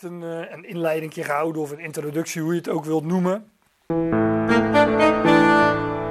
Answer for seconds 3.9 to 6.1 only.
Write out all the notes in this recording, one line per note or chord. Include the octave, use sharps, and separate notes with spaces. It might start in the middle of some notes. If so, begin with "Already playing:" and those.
Already playing: E3
A2
A2 A#3
D4
A3
D#4
E3 D4
A2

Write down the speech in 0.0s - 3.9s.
Een, een inleidingje gehouden of een introductie, hoe je het ook wilt noemen.